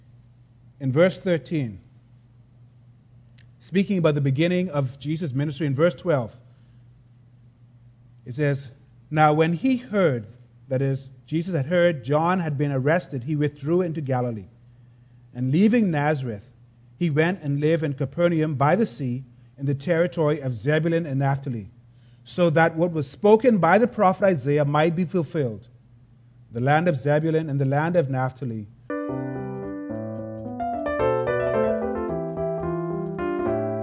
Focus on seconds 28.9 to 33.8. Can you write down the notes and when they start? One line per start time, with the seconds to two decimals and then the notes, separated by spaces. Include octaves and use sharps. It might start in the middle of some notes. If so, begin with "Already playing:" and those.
Already playing: D4 B4 D5
29.09 C3
29.36 G3
29.62 D4
29.90 A2
30.18 A2
30.45 B3
30.60 F5
30.72 D4 E5
30.86 D5
30.99 B2 A4 C5
31.27 B2 B4 D5
31.40 E5
31.47 D5
31.54 A3 A4 C5
31.64 E5
31.68 B4 D5
31.82 C4 G4 B4
31.95 F4 A4
32.08 E3 E4 G4
32.37 E3 E4 G4
32.58 G4
32.63 E3 F4
32.90 G3
33.19 D4 F4
33.39 F4
33.45 A2 E4 G4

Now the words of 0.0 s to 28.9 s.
in verse 13, speaking about the beginning of Jesus' ministry in verse 12, it says, Now when he heard, that is, Jesus had heard John had been arrested, he withdrew into Galilee. And leaving Nazareth, he went and lived in Capernaum by the sea in the territory of Zebulun and Naphtali, so that what was spoken by the prophet Isaiah might be fulfilled. The land of Zebulun and the land of Naphtali,